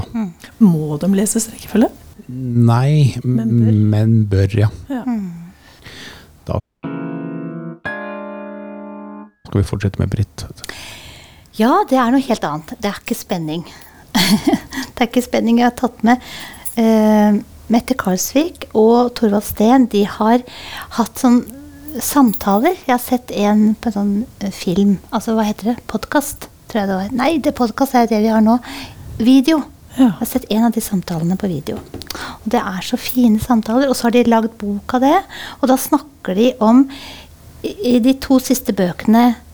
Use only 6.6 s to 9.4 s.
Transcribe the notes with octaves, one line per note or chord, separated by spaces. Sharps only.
C#3 E3 F3 A#3
G#3 D4 F4 G#6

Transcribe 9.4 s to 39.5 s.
skal vi fortsette med Britt. Ja, det er noe helt annet. Det er ikke spenning. det er ikke spenning jeg har tatt med. Uh, Mette Karlsvik og Torvald Steen de har hatt sånn samtaler. Jeg har sett en på en sånn eh, film, altså hva heter det? Podkast, tror jeg det var. Nei, det podkast er det vi har nå. Video. Ja. Jeg har sett en av de samtalene på video. Og det er så fine samtaler. Og så har de lagd bok av det. Og da snakker de om i de to siste bøkene